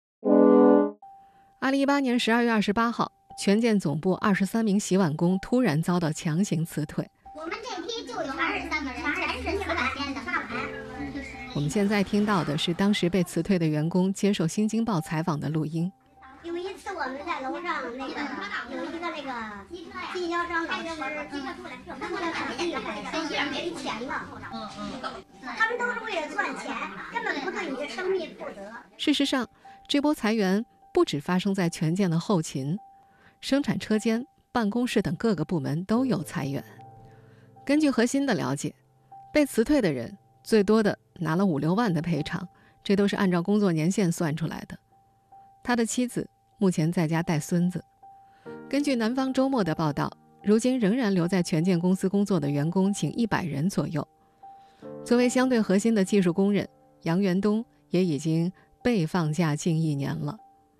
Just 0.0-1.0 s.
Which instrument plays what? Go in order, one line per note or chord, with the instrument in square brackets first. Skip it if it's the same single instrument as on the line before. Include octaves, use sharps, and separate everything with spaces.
[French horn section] G#3 B3 D4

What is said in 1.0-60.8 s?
二零一八年十二月二十八号，权健总部二十三名洗碗工突然遭到强行辞退。我们这批就有二十三个人，全是洗碗店的。我们现在听到的是当时被辞退的员工接受《新京报》采访的录音。有一次我们在楼上那个有一个那个经销商老师，他过来很厉害，没钱了。嗯嗯，他们都是为了赚钱，根本不对你的生命负责。事实上，这波裁员不止发生在权健的后勤、生产车间、办公室等各个部门都有裁员。根据核心的了解，被辞退的人。最多的拿了五六万的赔偿，这都是按照工作年限算出来的。他的妻子目前在家带孙子。根据南方周末的报道，如今仍然留在权健公司工作的员工仅一百人左右。作为相对核心的技术工人，杨元东也已经被放假近一年了。